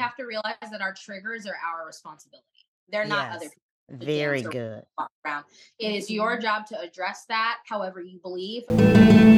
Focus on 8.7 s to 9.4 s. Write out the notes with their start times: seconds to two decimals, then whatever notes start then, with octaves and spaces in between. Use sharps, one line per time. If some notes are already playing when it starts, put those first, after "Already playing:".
Already playing: A2 E3
8.78 A3
8.95 A3
9.10 A3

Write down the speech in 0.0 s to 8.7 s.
have to realize that our triggers are our responsibility. They're not Yes. other people's. Very good. It is your job to address that however you believe.